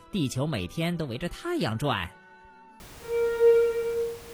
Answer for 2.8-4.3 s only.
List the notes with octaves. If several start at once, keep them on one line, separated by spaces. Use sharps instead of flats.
A#4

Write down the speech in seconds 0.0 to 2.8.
地球每天都围着太阳转。